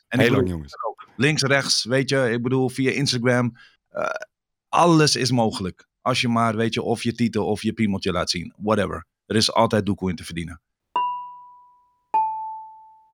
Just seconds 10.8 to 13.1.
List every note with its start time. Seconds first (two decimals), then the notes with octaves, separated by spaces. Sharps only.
10.96 B5
12.14 A5